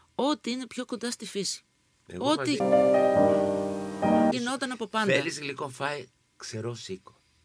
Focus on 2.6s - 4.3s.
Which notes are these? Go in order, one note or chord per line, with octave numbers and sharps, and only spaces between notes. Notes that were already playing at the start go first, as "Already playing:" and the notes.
Already playing: C3 D#3 G3 C4 D5 F5
D5 F5
D#5 G5
G2 D#3 G3 D4
G2 D#3 A#3 D#4 D#5 G5